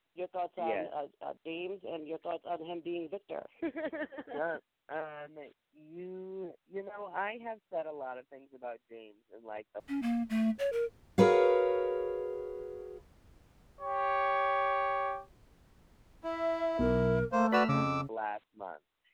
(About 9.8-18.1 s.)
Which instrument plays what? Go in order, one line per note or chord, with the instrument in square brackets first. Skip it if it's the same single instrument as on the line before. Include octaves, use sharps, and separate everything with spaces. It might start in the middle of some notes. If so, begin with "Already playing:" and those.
[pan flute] C#4
A#3
A3
C#5
A#4
[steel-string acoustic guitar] F#4 G#4 A#4 B4 C#5 F5
[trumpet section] G4 C#5
[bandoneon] E4 [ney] E5
[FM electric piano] B1 [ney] A#4
[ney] A3 [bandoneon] A#3 C5
[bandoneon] F#4 B4 D5 [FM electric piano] B5 E6 F6
[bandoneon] F2 D6 E6 [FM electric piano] C#3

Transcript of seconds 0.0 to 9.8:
your thoughts on Yes. uh, uh, James and your thoughts on him being Victor? Uh, um, you, you know, I have said a lot of things about James in like the